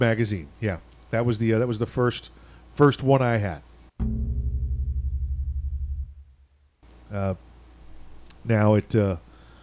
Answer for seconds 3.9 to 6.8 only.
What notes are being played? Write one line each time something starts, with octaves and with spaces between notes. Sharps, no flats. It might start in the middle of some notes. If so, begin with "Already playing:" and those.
D1 B1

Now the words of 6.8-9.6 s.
Uh, now it uh,